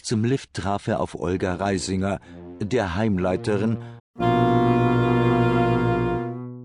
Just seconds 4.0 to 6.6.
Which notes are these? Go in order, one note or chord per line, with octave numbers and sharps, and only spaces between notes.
A#1 B2 A#3 F4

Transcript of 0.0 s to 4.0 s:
zum Lift traf er auf Olga Reisinger, der Heimleiterin,